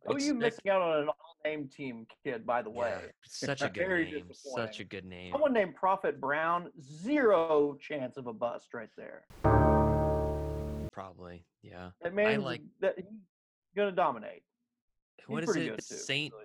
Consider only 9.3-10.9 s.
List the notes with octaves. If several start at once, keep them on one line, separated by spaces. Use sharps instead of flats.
D2 A2 D#4 G4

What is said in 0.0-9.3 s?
Oh, you missing out on an all-name team, kid. By the way, yeah, such a good name. Such a good name. Someone named Prophet Brown. Zero chance of a bust right there.